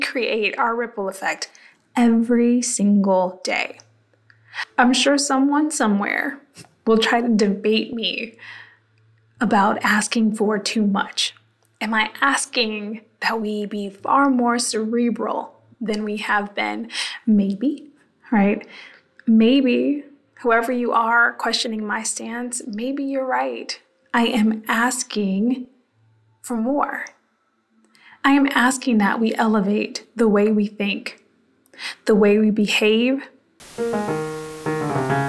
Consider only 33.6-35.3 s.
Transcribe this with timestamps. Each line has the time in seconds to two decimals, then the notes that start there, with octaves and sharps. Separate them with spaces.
33.78 A#3
33.93 G#3
34.08 D#3
34.66 D#3
34.81 D3
34.89 C#3
34.95 C3
35.10 C#3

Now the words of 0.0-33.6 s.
create our ripple effect every single day. I'm sure someone somewhere will try to debate me about asking for too much. Am I asking that we be far more cerebral than we have been? Maybe, right? Maybe whoever you are questioning my stance, maybe you're right. I am asking for more. I am asking that we elevate the way we think, the way we behave,